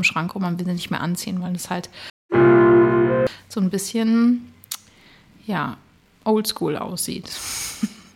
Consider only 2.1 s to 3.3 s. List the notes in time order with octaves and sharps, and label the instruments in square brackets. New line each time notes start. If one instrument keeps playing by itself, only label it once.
[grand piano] C2 A#2 G3 [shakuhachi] F4
[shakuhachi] F4
C5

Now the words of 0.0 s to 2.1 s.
Schrank und man will sie nicht mehr anziehen, weil es halt